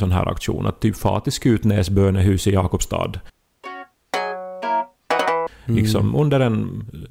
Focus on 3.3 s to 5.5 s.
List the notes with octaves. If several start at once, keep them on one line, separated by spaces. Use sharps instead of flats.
C#4 F#4 C#5
F#3 G#4 D#5 G#5
A#3 E4 A#4
E3 D#4 F#4 B4 F#5
F#3
E3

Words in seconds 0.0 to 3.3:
sån här aktion. Att typ fara till Skutnäs bönehus i Jakobstad